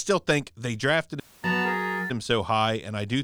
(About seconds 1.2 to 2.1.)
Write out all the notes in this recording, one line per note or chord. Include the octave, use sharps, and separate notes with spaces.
F#3 B3 A5 A#5 A6
G#4 A#4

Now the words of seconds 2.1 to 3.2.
him so high, and I do